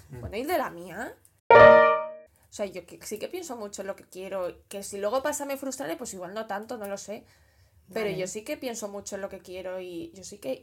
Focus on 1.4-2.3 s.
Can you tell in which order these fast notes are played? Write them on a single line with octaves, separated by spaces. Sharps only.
A#4 D5 D#5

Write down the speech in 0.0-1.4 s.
Bueno, y de la mía.